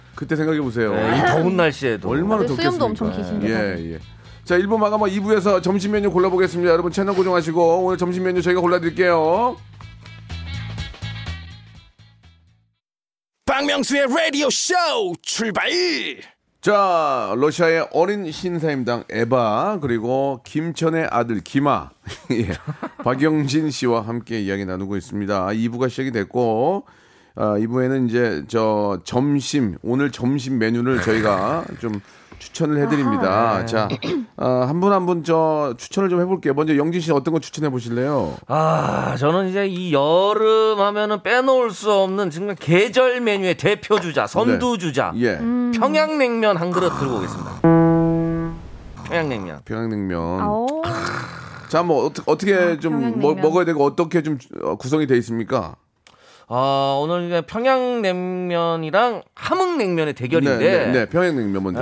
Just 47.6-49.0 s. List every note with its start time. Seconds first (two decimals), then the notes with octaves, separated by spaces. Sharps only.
47.64 E3